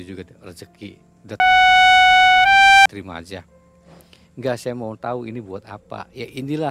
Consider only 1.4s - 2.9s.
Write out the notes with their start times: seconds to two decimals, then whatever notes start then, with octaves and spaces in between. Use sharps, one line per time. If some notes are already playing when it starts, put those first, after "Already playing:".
Already playing: F#5
2.46 G5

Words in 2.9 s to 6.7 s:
terima aja. Enggak saya mau tahu ini buat apa. Ya inilah